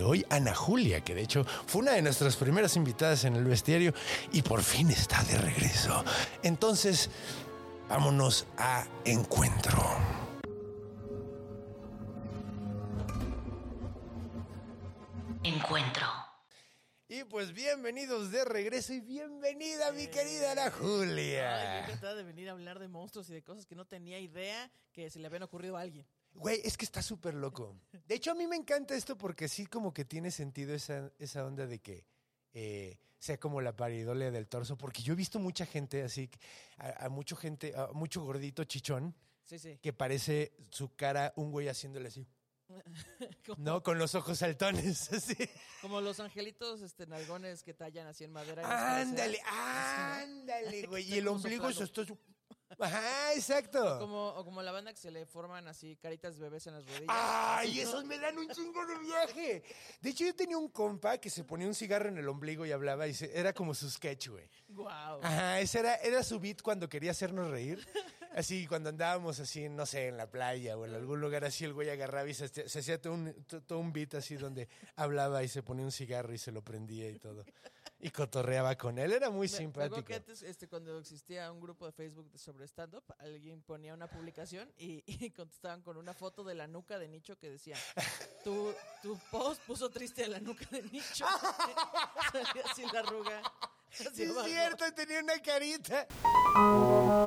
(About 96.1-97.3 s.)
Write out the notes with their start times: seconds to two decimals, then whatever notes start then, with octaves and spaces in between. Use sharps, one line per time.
96.25 A#5
96.35 B5
96.45 D6
96.55 G#3 B5 D#6
96.72 B2
96.87 G#3
97.04 G#3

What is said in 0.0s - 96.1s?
hoy, Ana Julia, que de hecho fue una de nuestras primeras invitadas en el bestiario y por fin está de regreso? Entonces, vámonos a encuentro. Encuentro. Y pues bienvenidos de regreso y bienvenida mi querida Ana Ay, Julia. yo encantada de venir a hablar de monstruos y de cosas que no tenía idea que se le habían ocurrido a alguien. Güey, es que está súper loco. De hecho, a mí me encanta esto porque sí como que tiene sentido esa, esa onda de que eh, sea como la paridolia del torso. Porque yo he visto mucha gente así, a, a mucho gente, a mucho gordito chichón, Sí, sí. que parece su cara un güey haciéndole así. Como, No, con los ojos saltones, así. como los angelitos este, nalgones que tallan así en madera. Ándale, ándale, güey. Y Está el ombligo es soplado. esto. Ajá, exacto. Como, o como la banda que se le forman así caritas bebés en las rodillas. ¡Ay, esos me dan un chingo de viaje! De hecho, yo tenía un compa que se ponía un cigarro en el ombligo y hablaba y se- era como su sketch, güey. Guau. Ajá, ese era, era su beat cuando quería hacernos reír. Así, cuando andábamos así, no sé, en la playa o en algún lugar así, el güey agarraba y se, se hacía todo un, to- todo un beat así donde hablaba y se ponía un cigarro y se lo prendía y todo. Y cotorreaba con él. Era muy Me- simpático. que antes, este, cuando existía un grupo de Facebook sobre stand-up, alguien ponía una publicación y, y contestaban con una foto de la nuca de Nicho que decía, tu, tu post puso triste a la nuca de Nicho. Salía así la arruga. Sí, es cierto, tenía una carita.